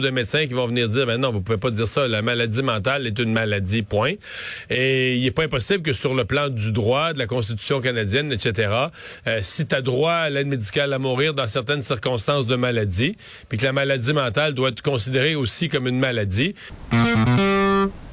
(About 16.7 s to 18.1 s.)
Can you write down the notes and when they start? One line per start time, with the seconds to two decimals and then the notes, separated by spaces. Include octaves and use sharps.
16.93 A#2
17.04 A#3
17.15 A2
17.26 B2
17.38 G3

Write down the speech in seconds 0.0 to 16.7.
de médecins qui vont venir dire, ben non, vous pouvez pas dire ça, la maladie mentale est une maladie, point. Et il est pas impossible que sur le plan du droit, de la Constitution canadienne, etc., euh, si tu as droit à l'aide médicale à mourir dans certaines circonstances de maladie, puis que la maladie mentale doit être considérée aussi comme une maladie,